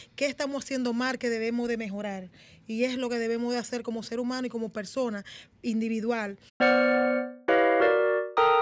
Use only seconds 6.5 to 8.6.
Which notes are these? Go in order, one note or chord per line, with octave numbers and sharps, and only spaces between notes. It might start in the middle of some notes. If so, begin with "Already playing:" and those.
B3 C5 D5 F#5 F6 C#7
E4 G4 B4 C#5 D#5 F5
F#4 A#4 D5
A4 A#4 G5 A#5 D#6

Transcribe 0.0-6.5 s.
qué estamos haciendo mal que debemos de mejorar. Y es lo que debemos de hacer como ser humano y como persona individual,